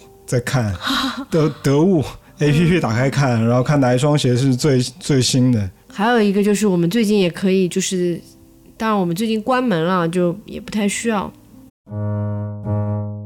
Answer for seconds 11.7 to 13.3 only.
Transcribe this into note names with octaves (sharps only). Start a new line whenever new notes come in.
G#2
G#2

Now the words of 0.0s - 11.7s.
在看得得物 A P P 打开看，然后看哪一双鞋是最最新的。还有一个就是我们最近也可以，就是当然我们最近关门了，就也不太需要。